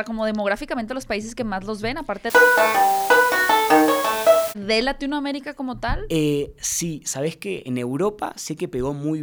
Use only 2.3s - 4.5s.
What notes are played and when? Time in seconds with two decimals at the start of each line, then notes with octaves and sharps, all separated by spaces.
2.35 B4
2.58 A3
2.74 G3
3.10 B4
3.32 F#4
3.49 A4
3.70 D#3
3.88 C#5
4.04 A3
4.27 E5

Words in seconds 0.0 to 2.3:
como demográficamente los países que más los ven, aparte